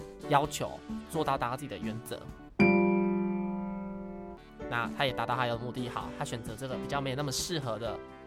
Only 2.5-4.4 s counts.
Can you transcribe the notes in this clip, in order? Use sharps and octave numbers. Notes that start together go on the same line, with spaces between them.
F3 G3 D7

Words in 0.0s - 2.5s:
要求，做到达到自己的原则，